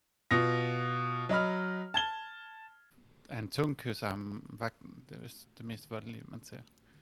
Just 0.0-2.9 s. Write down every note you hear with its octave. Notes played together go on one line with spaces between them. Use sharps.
B2 F4 A#6
F#3 D#5 B5 F6
A5 G#6 G7